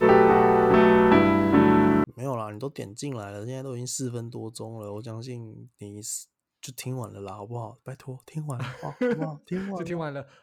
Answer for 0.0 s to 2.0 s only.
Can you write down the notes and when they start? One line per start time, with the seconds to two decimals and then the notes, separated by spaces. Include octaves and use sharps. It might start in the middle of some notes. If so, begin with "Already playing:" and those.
Already playing: B2 F#3 A3 A4 B4
0.09 G4
0.29 B2 F#4
0.70 F#3 A3
1.11 G2 E4
1.53 D3 F#3 A3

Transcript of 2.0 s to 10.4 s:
没有啦，你都点进来了，现在都已经四分多钟了，我相信你是就听完了啦，好不好？拜托，听完了，好好不好？听完 就了听完了，